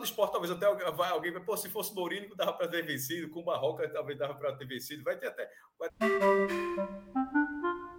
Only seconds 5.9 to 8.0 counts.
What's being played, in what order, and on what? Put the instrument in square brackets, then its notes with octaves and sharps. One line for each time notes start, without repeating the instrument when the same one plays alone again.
[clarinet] A3 [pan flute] G4
[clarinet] G3 [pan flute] G4
[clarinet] G3
[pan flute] F4
[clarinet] G3
C4
D4
F4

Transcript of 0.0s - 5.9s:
esporte, talvez até vai, alguém vai, pô, se fosse Mourinho, dava para ter vencido, com o Barroca talvez dava para ter vencido, vai ter, até, vai